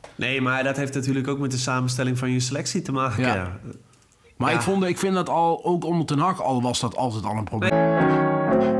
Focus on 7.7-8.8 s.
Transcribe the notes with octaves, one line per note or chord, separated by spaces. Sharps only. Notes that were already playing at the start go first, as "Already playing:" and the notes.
Already playing: E3 A3 C#4 C#5
D#3 F#3 C#4
A2 F#3 C4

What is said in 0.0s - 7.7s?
Nee, maar dat heeft natuurlijk ook met de samenstelling van je selectie te maken. Ja. Maar Ja. ik, vond, ik vind dat al, ook onder Ten Hag al was dat altijd al een probleem.